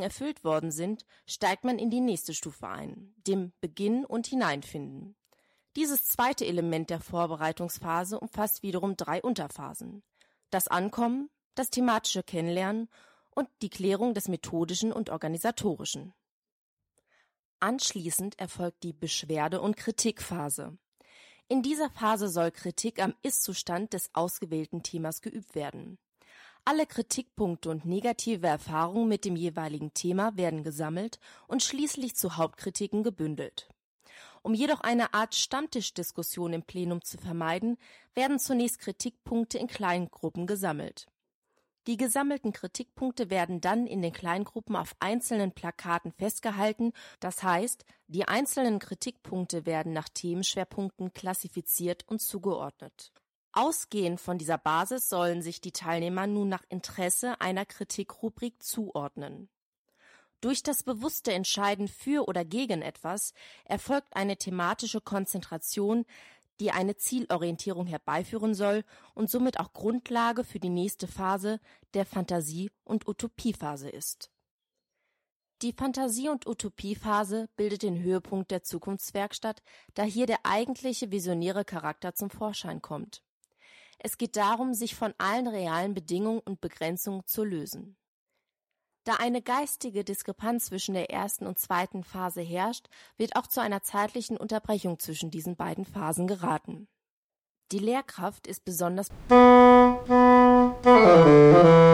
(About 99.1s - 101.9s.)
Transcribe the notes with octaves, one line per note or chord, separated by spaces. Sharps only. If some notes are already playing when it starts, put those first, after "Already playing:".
B3
B3
B3
A3
F3
E3
D3
F3
E3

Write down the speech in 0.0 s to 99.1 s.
erfüllt worden sind, steigt man in die nächste Stufe ein, dem Beginn und Hineinfinden. Dieses zweite Element der Vorbereitungsphase umfasst wiederum drei Unterphasen. Das Ankommen, das thematische Kennenlernen und die Klärung des methodischen und organisatorischen. Anschließend erfolgt die Beschwerde- und Kritikphase. In dieser Phase soll Kritik am Ist-Zustand des ausgewählten Themas geübt werden. Alle Kritikpunkte und negative Erfahrungen mit dem jeweiligen Thema werden gesammelt und schließlich zu Hauptkritiken gebündelt. Um jedoch eine Art Stammtischdiskussion im Plenum zu vermeiden, werden zunächst Kritikpunkte in kleinen Gruppen gesammelt. Die gesammelten Kritikpunkte werden dann in den Kleingruppen auf einzelnen Plakaten festgehalten, das heißt, die einzelnen Kritikpunkte werden nach Themenschwerpunkten klassifiziert und zugeordnet. Ausgehend von dieser Basis sollen sich die Teilnehmer nun nach Interesse einer Kritikrubrik zuordnen. Durch das bewusste Entscheiden für oder gegen etwas erfolgt eine thematische Konzentration, die eine Zielorientierung herbeiführen soll und somit auch Grundlage für die nächste Phase der Fantasie- und Utopiephase ist. Die Fantasie- und Utopiephase bildet den Höhepunkt der Zukunftswerkstatt, da hier der eigentliche visionäre Charakter zum Vorschein kommt. Es geht darum, sich von allen realen Bedingungen und Begrenzungen zu lösen. Da eine geistige Diskrepanz zwischen der ersten und zweiten Phase herrscht, wird auch zu einer zeitlichen Unterbrechung zwischen diesen beiden Phasen geraten. Die Lehrkraft ist besonders